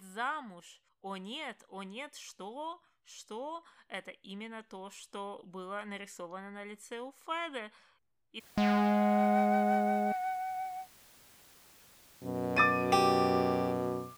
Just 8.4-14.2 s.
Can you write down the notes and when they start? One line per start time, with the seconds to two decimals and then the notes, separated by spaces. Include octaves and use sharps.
8.58 G#3 F#5
12.24 F#2 B2
12.56 D6 A6 D#7
12.92 G4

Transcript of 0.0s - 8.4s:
замуж. О нет, о нет, что? что это именно то, что было нарисовано на лице у Феды. И